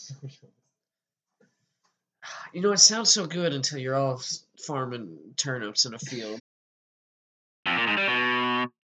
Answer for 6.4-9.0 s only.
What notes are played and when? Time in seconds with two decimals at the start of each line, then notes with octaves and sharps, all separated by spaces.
7.66 F2
7.77 A#2
7.87 G#2
7.97 G3
8.08 B2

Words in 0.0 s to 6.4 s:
You know, it sounds so good until you're all farming turnips in a field.